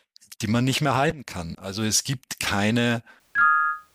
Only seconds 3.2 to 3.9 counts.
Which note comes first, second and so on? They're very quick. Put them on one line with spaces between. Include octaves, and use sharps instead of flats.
G#6 F6 D#6